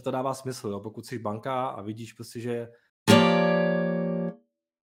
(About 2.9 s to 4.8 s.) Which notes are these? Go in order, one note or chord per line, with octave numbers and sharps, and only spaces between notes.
F3 A#3 G4 C#5 D5